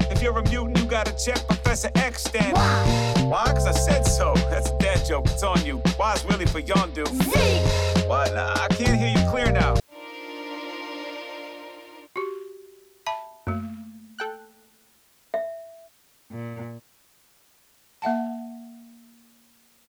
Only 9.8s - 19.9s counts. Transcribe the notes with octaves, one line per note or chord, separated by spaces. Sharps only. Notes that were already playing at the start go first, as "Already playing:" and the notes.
D4 D#4 F4 A#4 C5
F#4 G4
E5 A5 B5
F#2 A3 A#3
A4 G5 F#6
E5
A#2
A#3 E5 F#5 A5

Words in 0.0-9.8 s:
If you're a mutant, you gotta check Professor X then. Why? Cause I said so. That's a dad joke, it's on you. Why is really for Yondu? What? Nah, I can't hear you clear now.